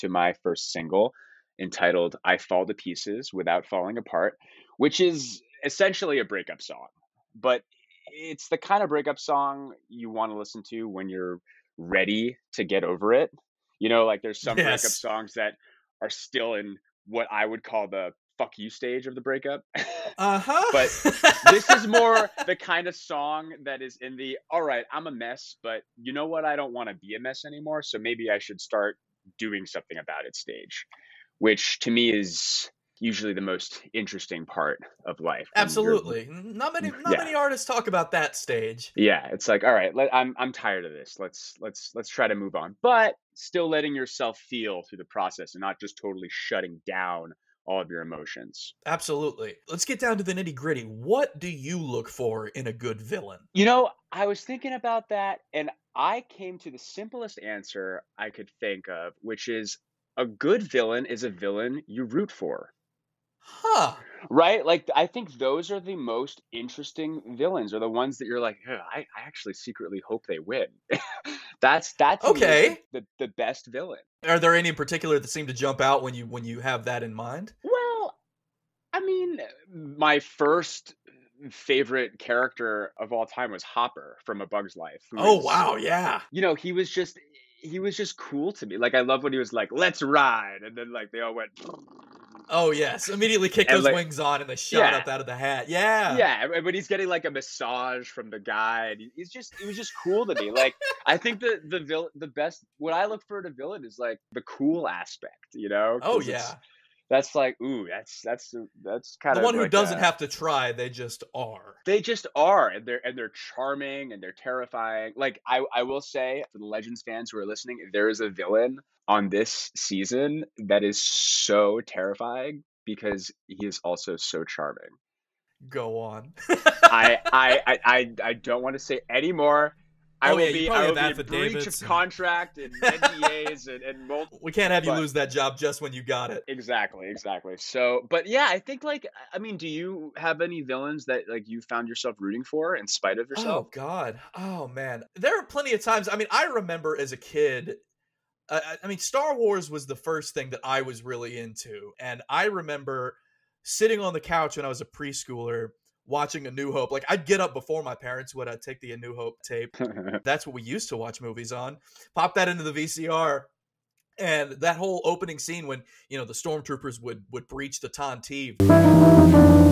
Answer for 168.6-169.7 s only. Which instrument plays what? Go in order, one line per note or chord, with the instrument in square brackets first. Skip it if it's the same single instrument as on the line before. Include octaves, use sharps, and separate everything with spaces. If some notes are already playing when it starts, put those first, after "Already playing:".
Already playing: [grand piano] G2
E3 E4
D#4
E3
E4
F2 D#4
D4
F2
D4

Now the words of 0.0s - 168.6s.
to my first single entitled I Fall to Pieces Without Falling Apart, which is essentially a breakup song. But it's the kind of breakup song you want to listen to when you're ready to get over it. You know, like there's some breakup songs that are still in what I would call the fuck you stage of the breakup. Uh huh. But this is more the kind of song that is in the all right, I'm a mess, but you know what? I don't want to be a mess anymore. So maybe I should start doing something about it stage, which to me is usually the most interesting part of life. absolutely. Not many not Yeah. many artists talk about that stage. Yeah, it's like all right, let, I'm I'm tired of this. Let's let's let's try to move on, but still letting yourself feel through the process and not just totally shutting down all of your emotions. Absolutely. Let's get down to the nitty gritty. What do you look for in a good villain? You know, I was thinking about that and I came to the simplest answer I could think of, which is a good villain is a villain you root for. Huh. Right? Like I think those are the most interesting villains, or the ones that you're like, I, I actually secretly hope they win. that's that's Okay. the, the best villain. Are there any in particular that seem to jump out when you when you have that in mind? Well, I mean, my first favorite character of all time was Hopper from A Bug's Life. Oh wow, yeah. you know, he was just he was just cool to me. Like I love when he was like, "Let's ride," and then like they all went, Oh yes. Immediately kick And, those like- wings on and they shot Yeah. up out of the hat. Yeah. yeah. and- But he's getting like a massage from the guy, and he's just it was just cool to me. Like I think the the vil- the best what I look for in a villain is like the cool aspect, you know? Oh yeah. That's like ooh, that's that's that's kind The of the one who like doesn't a- have to try, they just are. They just are, and they're and they're charming and they're terrifying. Like I, I will say for the Legends fans who are listening, there is a villain on this season that is so terrifying because he is also so charming. Go on. I, I, I, I, I don't want to say any more. I Oh, will yeah, be, I will be in breach of contract and NDAs and, and multiple. We can't have you But- lose that job just when you got it. Exactly, exactly. So, but yeah, I think like, I mean, do you have any villains that like you found yourself rooting for in spite of yourself? Oh God. Oh man. There are plenty of times. I mean, I remember as a kid. Uh, I mean, Star Wars was the first thing that I was really into, and I remember sitting on the couch when I was a preschooler watching A New Hope. Like I'd get up before my parents would. I'd take the A New Hope tape. That's what we used to watch movies on. Pop that into the VCR. And that whole opening scene when you know the stormtroopers would would breach the Tantive,